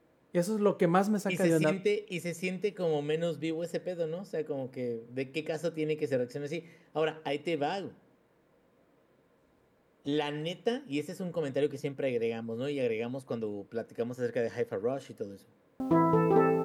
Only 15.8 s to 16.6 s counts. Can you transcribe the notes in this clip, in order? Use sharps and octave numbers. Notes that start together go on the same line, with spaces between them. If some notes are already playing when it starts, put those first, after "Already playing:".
Already playing: C4
E3 E4
E3 A4
G4
C4 A4